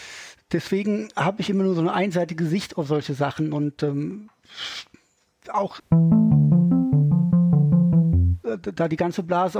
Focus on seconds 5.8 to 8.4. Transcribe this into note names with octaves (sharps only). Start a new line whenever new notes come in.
E3
A3
D3
F3
C4
D3
F3
F3
D3
F3
E3
F2